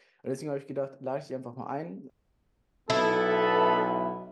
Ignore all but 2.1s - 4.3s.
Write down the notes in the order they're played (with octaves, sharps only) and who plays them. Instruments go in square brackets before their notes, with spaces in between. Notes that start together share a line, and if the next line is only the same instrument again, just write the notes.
[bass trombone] B1 [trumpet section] B3 B4 B5 [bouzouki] E4 [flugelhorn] A4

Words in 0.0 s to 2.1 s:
Und deswegen habe ich gedacht, lade ich dich einfach mal ein.